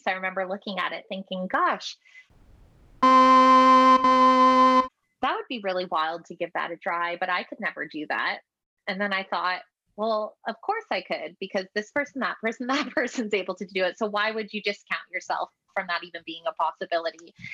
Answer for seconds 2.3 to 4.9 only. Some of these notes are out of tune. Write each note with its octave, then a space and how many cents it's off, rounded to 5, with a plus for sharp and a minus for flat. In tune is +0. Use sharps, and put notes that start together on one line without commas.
C4 -15
C4 -25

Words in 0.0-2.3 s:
I remember looking at it thinking, gosh,